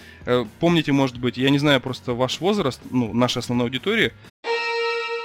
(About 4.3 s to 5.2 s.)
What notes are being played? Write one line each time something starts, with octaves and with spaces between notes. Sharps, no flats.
A#4 E6